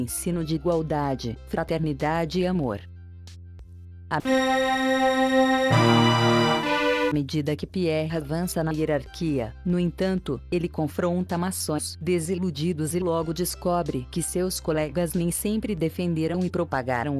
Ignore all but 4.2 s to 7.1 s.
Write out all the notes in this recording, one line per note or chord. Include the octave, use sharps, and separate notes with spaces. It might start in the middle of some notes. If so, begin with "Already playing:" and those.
C4 A#6
A#2 D#3 B5 D6
D4 B4